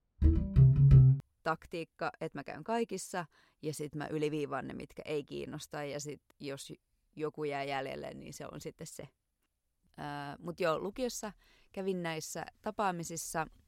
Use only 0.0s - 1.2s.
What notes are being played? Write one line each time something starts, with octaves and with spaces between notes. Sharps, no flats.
D#2 E4
G3
C3 B3
C#3
C3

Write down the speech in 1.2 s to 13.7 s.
taktiikka, että mä käyn kaikissa ja sitten mä yliviivaan ne, mitkä ei kiinnosta ja sitten jos joku jää jäljelle, niin se on sitten se. Mutta joo, lukiossa kävin näissä tapaamisissa